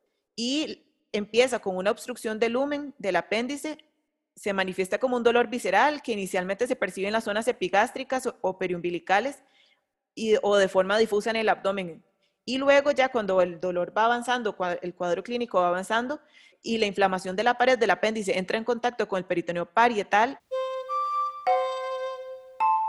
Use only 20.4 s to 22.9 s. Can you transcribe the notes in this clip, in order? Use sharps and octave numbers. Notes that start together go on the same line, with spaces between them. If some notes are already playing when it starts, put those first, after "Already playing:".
C5
D6
C5 F#5
A5 C6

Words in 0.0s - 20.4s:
y empieza con una obstrucción del lumen del apéndice, se manifiesta como un dolor visceral que inicialmente se percibe en las zonas epigástricas o, periumbilicales o de forma difusa en el abdomen. Y luego ya cuando el dolor va avanzando, el cuadro clínico va avanzando y la inflamación de la pared del apéndice entra en contacto con el peritoneo parietal,